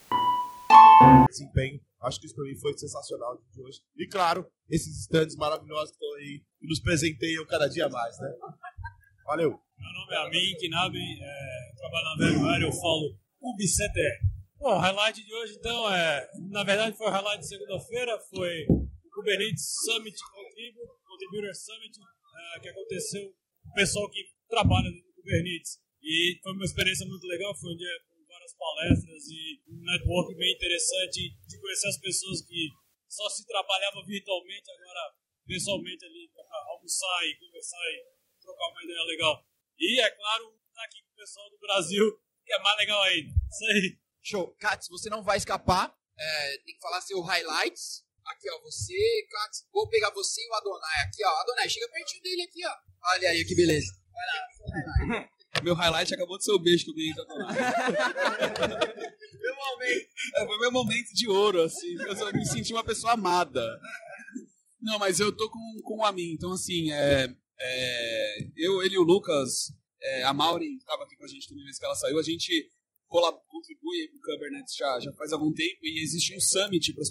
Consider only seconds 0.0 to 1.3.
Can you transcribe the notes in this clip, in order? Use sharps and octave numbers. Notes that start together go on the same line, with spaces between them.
B5
A5 C6 C#6
C#2 C3 B3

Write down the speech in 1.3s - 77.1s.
desempenho. Acho que isso para mim foi sensacional de hoje. E claro, esses stands maravilhosos que estão aí e nos presenteiam cada dia mais, né? Valeu! Meu nome é Amin Kinabe, é, trabalho na Aéreo, eu falo UBCTR. Bom, o highlight de hoje, então, é. Na verdade, foi o highlight de segunda-feira, foi o Kubernetes Summit Contributor Summit, é, que aconteceu o pessoal que trabalha no Kubernetes. E foi uma experiência muito legal, foi um dia com várias palestras e um network bem interessante de conhecer as pessoas que só se trabalhava virtualmente, agora pessoalmente ali, para almoçar e conversar e trocar uma ideia legal. E, é claro, tá aqui com o pessoal do Brasil, que é mais legal ainda. Isso aí. Show. Katz, você não vai escapar. É, tem que falar seu highlights. Aqui, ó, você, Katz. Vou pegar você e o Adonai aqui, ó. Adonai, chega pertinho dele aqui, ó. Olha aí, que beleza. Meu highlight acabou de ser o beijo que eu ganhei da meu momento. É, foi meu momento de ouro, assim. Eu só me senti uma pessoa amada. Não, mas eu tô com, com o Amin, então assim, é, é, eu, ele e o Lucas, é, a Maureen estava aqui com a gente também, vez que ela saiu, a gente contribui com o Kubernetes já, já faz algum tempo e existe um summit para as